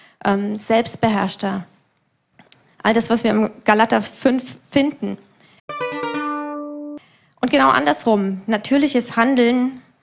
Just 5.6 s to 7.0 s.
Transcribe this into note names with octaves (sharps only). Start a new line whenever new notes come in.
D5
B4
D4
A#4
D4